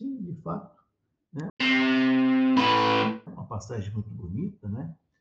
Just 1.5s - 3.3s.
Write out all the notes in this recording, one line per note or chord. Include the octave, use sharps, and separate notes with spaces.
C3
A2 B4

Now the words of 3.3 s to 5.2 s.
uma passagem muito bonita, né?